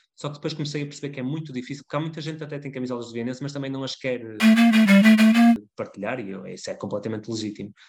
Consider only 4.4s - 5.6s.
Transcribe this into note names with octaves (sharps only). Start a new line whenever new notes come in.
A3
A#3
A3
G3
A3
A3
A#3